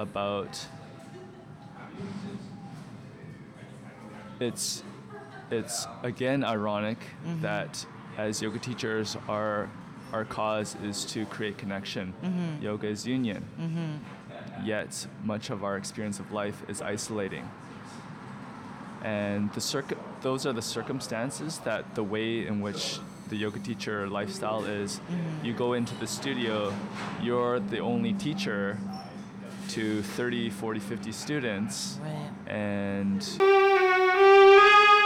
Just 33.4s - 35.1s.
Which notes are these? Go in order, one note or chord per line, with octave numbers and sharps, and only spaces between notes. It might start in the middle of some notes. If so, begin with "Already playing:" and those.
Already playing: G4
F#4
G4
G#4